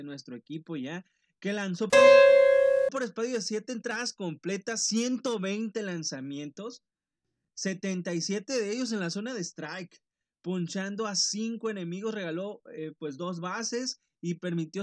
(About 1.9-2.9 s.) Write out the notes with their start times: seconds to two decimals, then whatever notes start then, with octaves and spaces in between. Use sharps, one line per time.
1.93 C5 C#5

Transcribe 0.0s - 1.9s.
nuestro equipo ya que lanzó